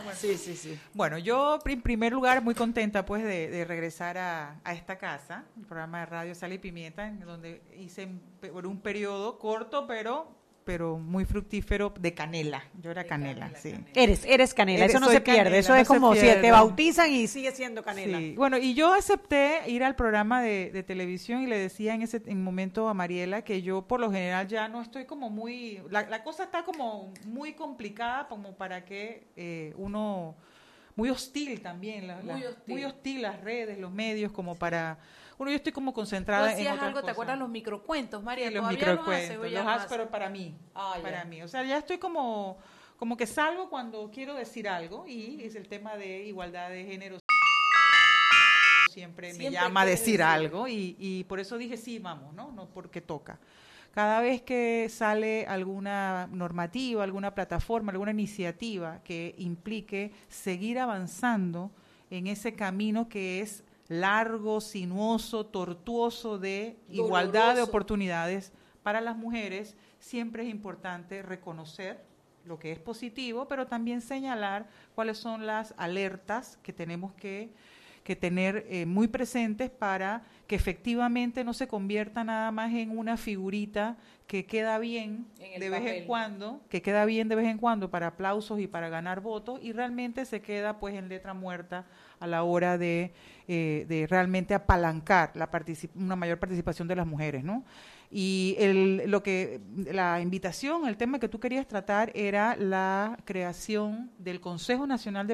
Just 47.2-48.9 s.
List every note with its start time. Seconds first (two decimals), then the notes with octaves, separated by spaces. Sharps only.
47.29 D#6 C#7
47.42 D6 F7
47.72 E6 G#6 B6
47.93 A6 C7 F#7
48.31 E6 F6 D7 D#7 F7
48.63 C#7 E7